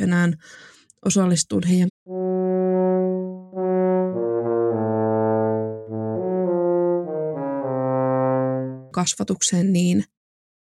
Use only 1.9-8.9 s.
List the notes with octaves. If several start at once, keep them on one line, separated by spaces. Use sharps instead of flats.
F#3
F#3
A#2
A#2
A2
A2
F#3
F3
D#3
C#3
C3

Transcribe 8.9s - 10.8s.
kasvatukseen niin,